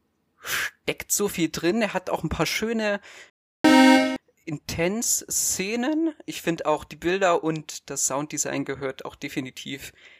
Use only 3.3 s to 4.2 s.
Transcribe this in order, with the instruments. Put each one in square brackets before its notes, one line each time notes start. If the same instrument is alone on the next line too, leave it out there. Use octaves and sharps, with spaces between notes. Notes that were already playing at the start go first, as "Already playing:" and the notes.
[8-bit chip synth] C4 D#4